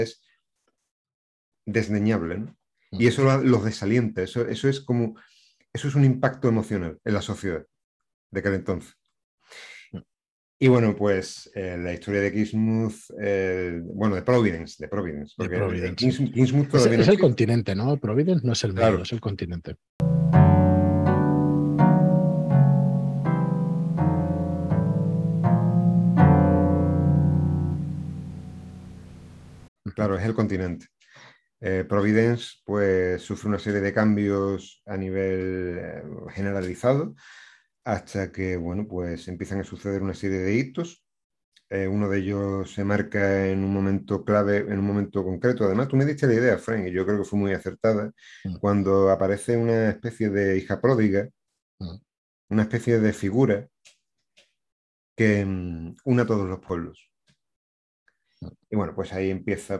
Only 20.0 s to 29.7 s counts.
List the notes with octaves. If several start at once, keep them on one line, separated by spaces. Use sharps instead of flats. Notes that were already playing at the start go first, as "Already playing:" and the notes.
Already playing: E2 C#3 E3 G3
F#2 D3 F#3 A3
G3 B3 D4 F#4
D#3 F#3 A#3
C#3 F#3 A3
E3 G#3 C4 E4 G4
F2 D3 F#3 A#3 D#4
A2 E3 G3
A#2 F3 G#3
F2 D3 F#3 B3 D4